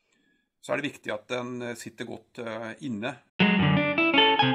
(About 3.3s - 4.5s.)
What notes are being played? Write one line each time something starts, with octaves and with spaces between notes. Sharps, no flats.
F#3 G#3
F#2 D3
D4
E4
C#4 A4
C3 G#5